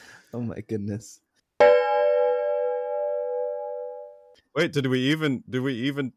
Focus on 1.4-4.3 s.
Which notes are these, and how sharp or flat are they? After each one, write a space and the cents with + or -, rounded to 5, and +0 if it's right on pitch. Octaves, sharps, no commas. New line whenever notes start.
B4 +0 D5 +0 G#5 +0